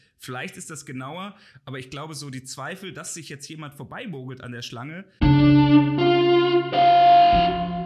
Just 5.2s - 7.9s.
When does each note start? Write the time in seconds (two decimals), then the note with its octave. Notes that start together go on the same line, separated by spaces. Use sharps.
5.22 C#3 D4
5.99 F4
6.73 F#4 F5
7.33 F3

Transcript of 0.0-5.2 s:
Vielleicht ist das genauer, aber ich glaube, so die Zweifel, dass sich jetzt jemand vorbeimogelt an der Schlange,